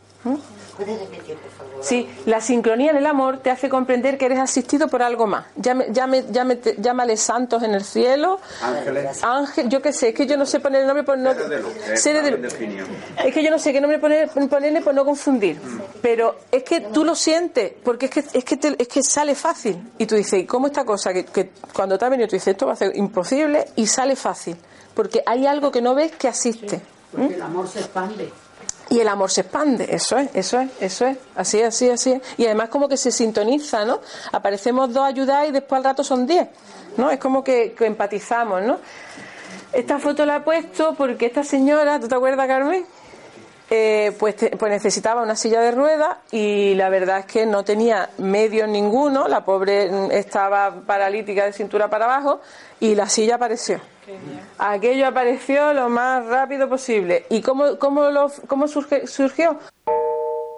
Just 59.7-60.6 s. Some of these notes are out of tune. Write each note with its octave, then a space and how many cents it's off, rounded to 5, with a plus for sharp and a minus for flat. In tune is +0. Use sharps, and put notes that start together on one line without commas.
A#4 +0 D#5 -25 A5 +5